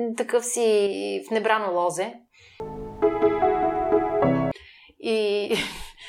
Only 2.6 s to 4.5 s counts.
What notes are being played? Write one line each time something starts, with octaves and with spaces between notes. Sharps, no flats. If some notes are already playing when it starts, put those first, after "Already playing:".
Already playing: G#1 G#2 A4
E4 G#4
E4 G#4
F#4
E4
E4 G#4
C2 C3 E3 C#5 E5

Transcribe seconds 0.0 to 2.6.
такъв си в небрано лозе.